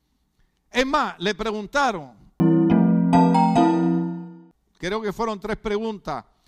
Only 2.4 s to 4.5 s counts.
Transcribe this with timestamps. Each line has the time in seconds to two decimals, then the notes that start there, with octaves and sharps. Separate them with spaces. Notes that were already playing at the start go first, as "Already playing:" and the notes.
Already playing: E3 G3 C4 E4
2.70 F3 A3 C4
3.13 F3 A3 C4 F5 A5
3.34 G5 A#5
3.56 F3 C4 E4 F5 A5